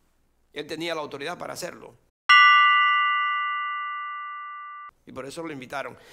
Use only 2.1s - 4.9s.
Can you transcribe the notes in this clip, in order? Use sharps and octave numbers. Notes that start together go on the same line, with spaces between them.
D6 F#6 B6 C7 F7 F#7